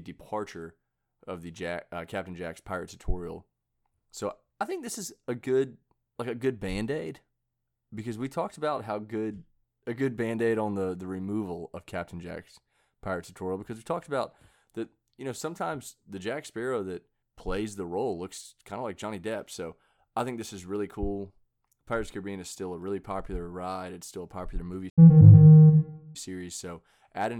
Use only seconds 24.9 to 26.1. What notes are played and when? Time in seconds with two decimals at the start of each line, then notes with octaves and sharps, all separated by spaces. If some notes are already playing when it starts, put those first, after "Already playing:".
24.98 E3
25.09 D#3
25.21 G#2
25.33 D#3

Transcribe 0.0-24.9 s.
departure of the Jack, uh, Captain Jack's pirate tutorial so I think this is a good like a good band-aid because we talked about how good a good band-aid on the the removal of Captain Jack's pirate tutorial because we talked about that you know sometimes the Jack Sparrow that plays the role looks kind of like Johnny Depp. So I think this is really cool. Pirates of Caribbean is still a really popular ride. It's still a popular movie